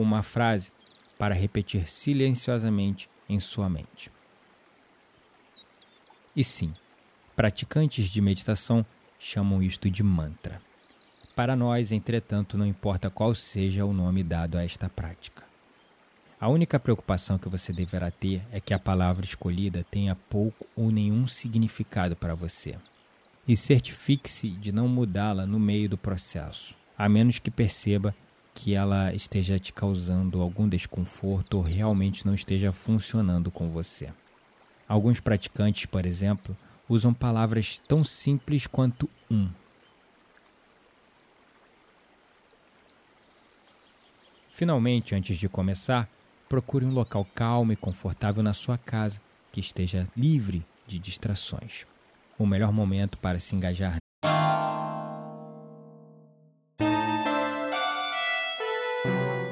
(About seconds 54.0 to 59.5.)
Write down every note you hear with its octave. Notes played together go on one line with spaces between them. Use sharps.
D#3 A3 A#3 C4 F4
A2 D#4 A5
D4 C5 E5
F5 F#5 D6
E5
A4 B4
C3 F3 F#3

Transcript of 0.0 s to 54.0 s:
uma frase para repetir silenciosamente em sua mente. E sim, praticantes de meditação chamam isto de mantra. Para nós, entretanto, não importa qual seja o nome dado a esta prática. A única preocupação que você deverá ter é que a palavra escolhida tenha pouco ou nenhum significado para você e certifique-se de não mudá-la no meio do processo, a menos que perceba que ela esteja te causando algum desconforto ou realmente não esteja funcionando com você. Alguns praticantes, por exemplo, usam palavras tão simples quanto um. Finalmente, antes de começar, procure um local calmo e confortável na sua casa, que esteja livre de distrações. O melhor momento para se engajar